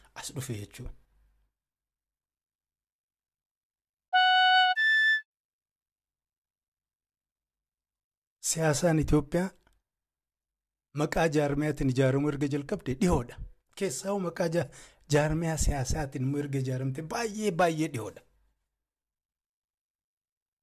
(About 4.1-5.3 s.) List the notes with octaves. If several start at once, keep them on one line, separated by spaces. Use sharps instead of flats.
F#5
A6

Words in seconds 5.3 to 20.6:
Siyaasaan Itoophiyaa maqaa jaarmiyaatiin ijaaramuu erga jalqabde dhihoodha. Keessaa maqaa jaarmiyaa siyaasaatiin immoo erga ijaaramte baay'ee baay'ee dhihoodha.